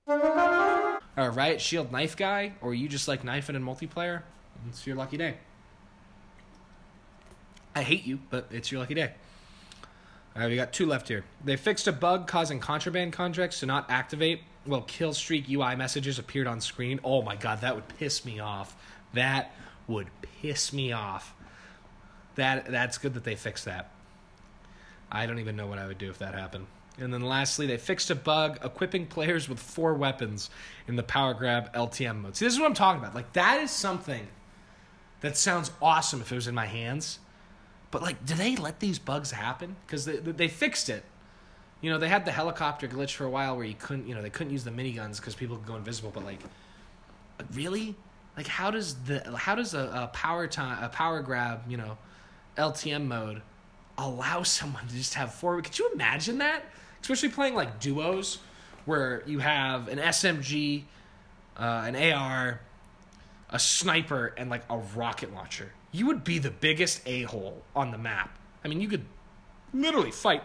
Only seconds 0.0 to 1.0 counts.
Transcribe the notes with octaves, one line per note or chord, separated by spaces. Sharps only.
D4
D#4
F4
F4
G4
G#4